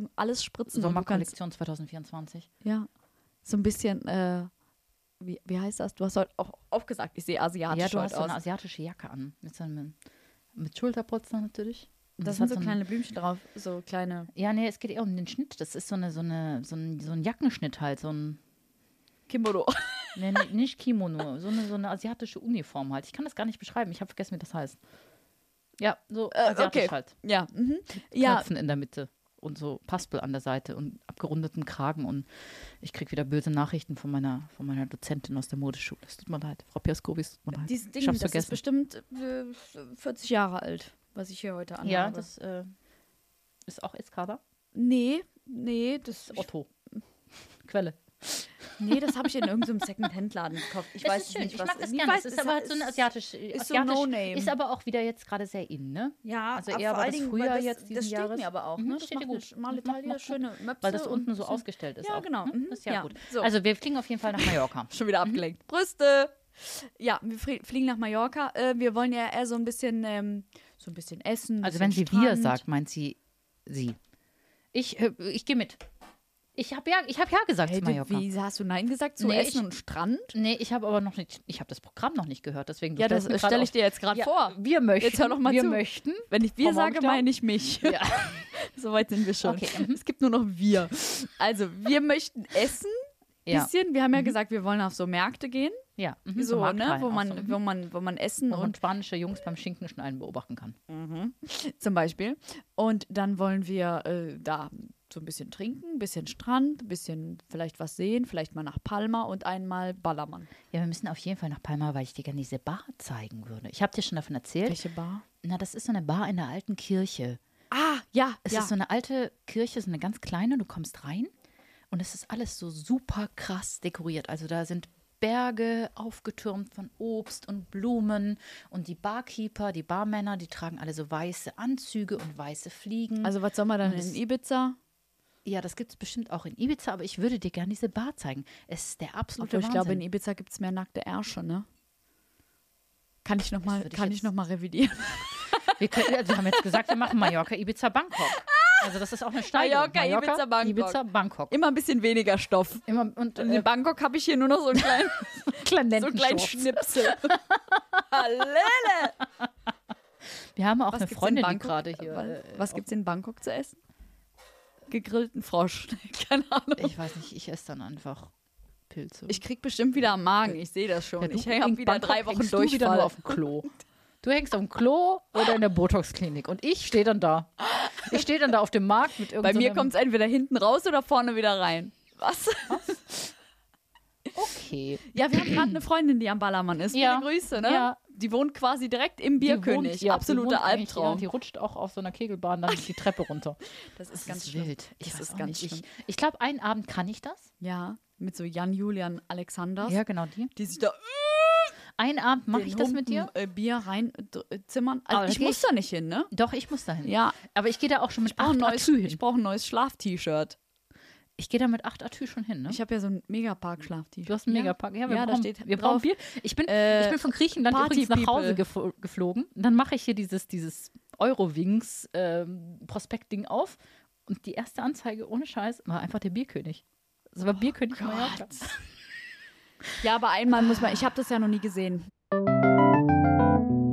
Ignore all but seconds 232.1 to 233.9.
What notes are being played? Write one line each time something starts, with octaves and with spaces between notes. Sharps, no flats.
G3 D5
C3 E5
C3 F5
D4 B5
D3 A5
F2 G5
C4 F5
A3 B4
B3
B2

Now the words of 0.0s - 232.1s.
alles spritzen. Sommerkollektion 2024. ja, so ein bisschen, äh, wie, wie heißt das? Du hast heute auch aufgesagt, ich sehe asiatisch Ja, du hast so eine aus. asiatische Jacke an. Mit, so einem, mit Schulterpolster natürlich. Und Da das sind hat so ein- kleine Blümchen drauf, so kleine Ja, nee, es geht eher um den Schnitt. Das ist so, eine, so, eine, so, ein, so ein Jackenschnitt halt. So ein, Kimbodo. Nee, nee, nicht Kimono, so eine, so eine asiatische Uniform halt. Ich kann das gar nicht beschreiben. Ich habe vergessen, wie das heißt. Ja, so asiatisch okay. halt. Ja, mhm. ja, Knöpfen in der Mitte und so Paspel an der Seite und abgerundeten Kragen und ich kriege wieder böse Nachrichten von meiner, von meiner Dozentin aus der Modeschule. Es tut mir leid, Frau Piaskowi, es tut mir leid. dieses Ding, ich hab's das ist vergessen. bestimmt äh, 40 Jahre alt, was ich hier heute anhabe. ja, das äh, ist auch Eskada. Nee, nee, das, ich, Otto. Quelle. Nee, das habe ich in irgendeinem Second-Hand-Laden gekauft. Ich Es weiß ist schön, nicht, ich was mag das gerne. weiß, es ist aber so ein asiatisch, ist so asiatisch No-Name. ist aber auch wieder jetzt gerade sehr in, ne? Ja, Also eher war das früher das, jetzt Das steht Jahres. mir aber auch, Mhm, ne? das steht gut. Schmale Macht- Taille, macht- schöne Möpse. Weil das unten so ausgestellt ist Ja, auch. genau. Ne? Mhm. Das ist ja, Ja. gut. So. Also wir fliegen auf jeden Fall nach Mallorca. Schon wieder abgelenkt. Brüste! Ja, wir flie- fliegen nach Mallorca. Äh, wir wollen ja eher so ein bisschen, ähm, so ein bisschen essen. Also wenn sie Strand. wir sagt, meint sie sie. Ich, äh, ich gehe mit. Ich habe ja, ich hab ja gesagt Hey, zu Mallorca. wie hast du Nein gesagt zu Nee, Essen ich- und Strand? Nee, ich habe aber noch nicht, ich habe das Programm noch nicht gehört, deswegen. Ja, das stelle ich dir jetzt gerade Ja, vor. Wir möchten. Jetzt hör doch mal wir zu. möchten. Wenn ich wir Frau sage, meine ich mich. Ja. Soweit sind wir schon. Okay, mhm. Es gibt nur noch wir. Also, wir möchten essen. Ja. Bisschen. Wir haben ja gesagt, wir wollen auf so Märkte gehen. Ja, mhm, So, ne? Wo man, so, mhm. wo man, wo man essen wo man und spanische Jungs beim Schinkenschneiden beobachten kann. zum Beispiel. Und dann wollen wir äh, da so ein bisschen trinken, ein bisschen Strand, ein bisschen vielleicht was sehen, vielleicht mal nach Palma und einmal Ballermann. Ja, wir müssen auf jeden Fall nach Palma, weil ich dir gerne diese Bar zeigen würde. Ich habe dir schon davon erzählt. Welche Bar? Na, das ist so eine Bar in der alten Kirche. Ah, ja, Es ja. ist so eine alte Kirche, so eine ganz kleine. Du kommst rein und es ist alles so super krass dekoriert. Also da sind Berge aufgetürmt von Obst und Blumen und die Barkeeper, die Barmänner, die tragen alle so weiße Anzüge und weiße Fliegen. also, was soll man dann Und in Ibiza? ja, das gibt es bestimmt auch in Ibiza, aber ich würde dir gerne diese Bar zeigen. Es ist der absolute Obwohl, ich glaube, in Wahnsinn. Ibiza gibt es mehr nackte Ärsche, ne? Kann ich nochmal ich kann ich noch mal revidieren? Wir, können, wir haben jetzt gesagt, wir machen Mallorca, Ibiza, Bangkok. Also das ist auch eine Steigerung. Mallorca, Ibiza, Bangkok. Ibiza, Bangkok. Immer ein bisschen weniger Stoff. Immer und Und äh, in Bangkok habe ich hier nur noch so einen kleinen, so einen kleinen. Schnipsel. Hallele! Wir haben auch Was eine Freundin, gerade hier. Was, äh, was gibt's in Bangkok zu essen? Gegrillten Frosch. Keine Ahnung. Ich weiß nicht, ich esse dann einfach Pilze. Ich krieg bestimmt wieder am Magen. Ich sehe das schon. Ja, ich hänge wieder Bangkok drei Wochen durch. wieder nur auf dem Klo. Du hängst dem Klo oder in der Botox-Klinik und ich stehe dann da. Ich stehe dann da auf dem Markt mit Bei irgendeinem. mir kommt es entweder hinten raus oder vorne wieder rein. Was? Okay. Ja, wir haben gerade eine Freundin, die am Ballermann ist. Ja. Viele Grüße, ne? Ja. Die wohnt quasi direkt im Bierkönig. wohnt- ja, die Absoluter Albtraum. Ja, die rutscht auch auf so einer Kegelbahn dann die Treppe runter. das ist Das ganz ist schlimm. wild. Ich Das weiß ist ganz nicht. Ich, schlimm. ich glaube, einen Abend kann ich das. Ja, mit so Jan Julian Alexanders, Ja, genau die. die sich da Einen Abend mache ich das mit dir. Humpen, Äh, Bier rein äh, zimmern. Also Aber da ich muss ich- da nicht hin, ne? Doch, ich muss dahin. Ja. Aber ich gehe da auch schon mit Ich brauche acht neues, Atü hin. ich brauch ein neues Schlaf-T-Shirt. Ich gehe da mit acht Atü schon hin, ne? Ich habe ja so ein Megapark-Schlaf-T-Shirt. Du hast einen Megapark. Ja, wir, ja da brauchen, steht wir brauchen Bier. Ich bin, äh, ich bin von Griechenland Party übrigens nach Hause gefo geflogen. Dann mache ich hier dieses, dieses Eurowings ähm, auf. Und die erste Anzeige, ohne Scheiß, war einfach der Bierkönig. Das war Bierkönig Mallorca. Ja, aber einmal muss man, ich habe das ja noch nie gesehen.